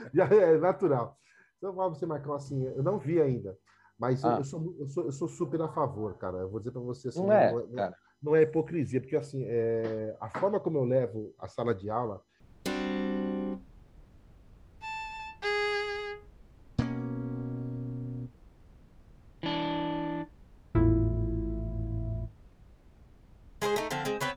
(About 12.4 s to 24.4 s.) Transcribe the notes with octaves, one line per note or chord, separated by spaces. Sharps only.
G3 C4 D4 F#4
A5
G#4
B2 A#3 B3 C#4
E3 D4
G#1 E2 A2 E4 F4
G#3 G#4 A#4 C5
A3 D#4
D3 F3 C4 F5
G#3 C4
B3 C4 B4 C#5